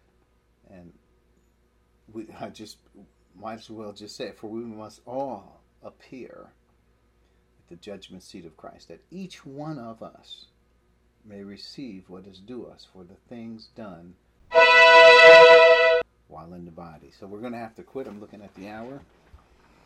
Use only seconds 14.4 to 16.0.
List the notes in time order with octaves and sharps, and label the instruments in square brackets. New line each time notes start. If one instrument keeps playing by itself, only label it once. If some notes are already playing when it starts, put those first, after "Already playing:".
[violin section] B4 E5